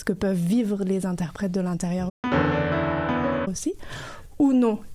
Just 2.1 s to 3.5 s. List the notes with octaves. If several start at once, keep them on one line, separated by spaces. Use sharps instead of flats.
B3
F#1 E2 D3 C#4
D4
E4
B3
C#4